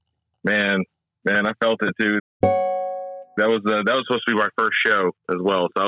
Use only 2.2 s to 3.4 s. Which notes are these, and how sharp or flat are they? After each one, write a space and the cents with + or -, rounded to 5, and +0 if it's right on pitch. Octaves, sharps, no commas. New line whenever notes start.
C#5 -10 F#5 +0